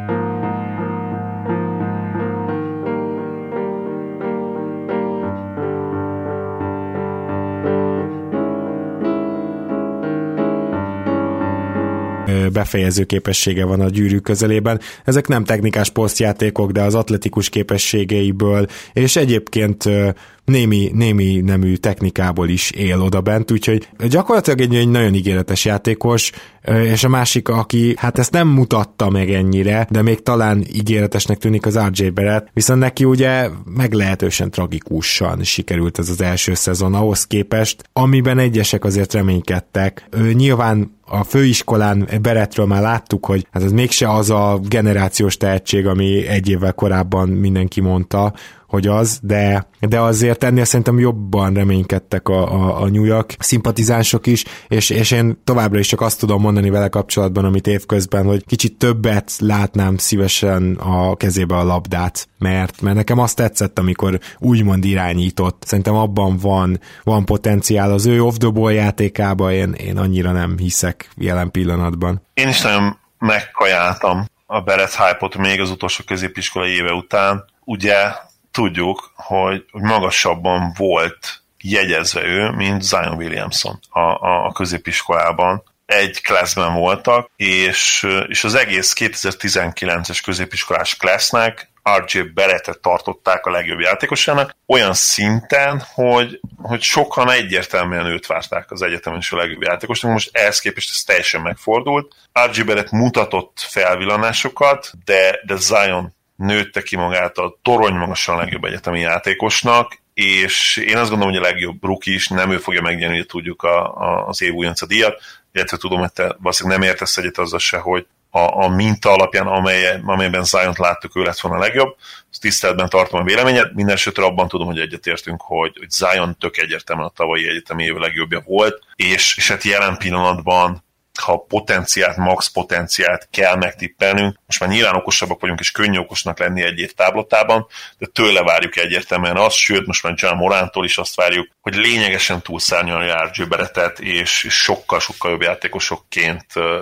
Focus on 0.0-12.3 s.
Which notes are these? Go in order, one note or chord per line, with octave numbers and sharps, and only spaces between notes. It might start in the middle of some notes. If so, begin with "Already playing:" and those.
Already playing: G#2
F3 A#3
G#2
F3 A#3
G#2
F3 A#3
G#2
F3 A#3
D#3
G3 A#3
D#3
G3 A#3
D#3
G3 A#3
D#3
G3 A#3
G2
D3
G3
G2
D3 G3
G2
D3 G3
G2
D3 G3
D#3
G#3 C#4 E4
D#3
G#3 C#4 E4
D#3
G#3 C#4 E4
D#3
G#3 C#4 E4
G2
E3 G#3 C#4
G2
E3 G#3 C#4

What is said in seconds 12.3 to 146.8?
befejező képessége van a gyűrű közelében. Ezek nem technikás posztjátékok, de az atletikus képességeiből, és egyébként némi, némi nemű technikából is él oda bent, úgyhogy gyakorlatilag egy, egy nagyon ígéretes játékos, és a másik, aki hát ezt nem mutatta meg ennyire, de még talán ígéretesnek tűnik az RJ Barrett, viszont neki ugye meglehetősen tragikusan sikerült ez az első szezon ahhoz képest, amiben egyesek azért reménykedtek. Ő nyilván a főiskolán Beretről már láttuk, hogy hát ez mégse az a generációs tehetség, ami egy évvel korábban mindenki mondta, hogy az, de, de azért ennél szerintem jobban reménykedtek a, a, a New York szimpatizánsok is, és, és én továbbra is csak azt tudom mondani vele kapcsolatban, amit évközben, hogy kicsit többet látnám szívesen a kezébe a labdát, mert, mert nekem azt tetszett, amikor úgymond irányított. Szerintem abban van, van potenciál az ő off the játékába, én, én annyira nem hiszek jelen pillanatban. Én is nagyon megkajáltam a Beret hype még az utolsó középiskolai éve után. Ugye tudjuk, hogy, magasabban volt jegyezve ő, mint Zion Williamson a, a, a középiskolában. Egy klasszben voltak, és, és az egész 2019-es középiskolás klassznek RJ Berettet tartották a legjobb játékosának, olyan szinten, hogy, hogy sokan egyértelműen őt várták az egyetemen is a legjobb játékosnak, most ehhez képest ez teljesen megfordult. RJ Barrett mutatott felvillanásokat, de, de Zion nőtte ki magát a torony magasan legjobb egyetemi játékosnak, és én azt gondolom, hogy a legjobb rookie is nem ő fogja megnyerni, hogy tudjuk a, a, az év újonca díjat, illetve tudom, hogy te valószínűleg nem értesz egyet azzal se, hogy a, a minta alapján, amely, amelyben Zion-t láttuk, ő lett volna a legjobb. Tiszteletben tartom a véleményet. Minden esetre abban tudom, hogy egyetértünk, hogy, hogy Zion tök egyértelműen a tavalyi egyetemi év legjobbja volt, és, és hát jelen pillanatban ha potenciált, max potenciált kell megtippelnünk. Most már nyilván okosabbak vagyunk, és könnyű okosnak lenni egy táblatában, de tőle várjuk egyértelműen azt, sőt, most már John Morántól is azt várjuk, hogy lényegesen túlszárnyalja RJ Beretet, és sokkal-sokkal jobb játékosokként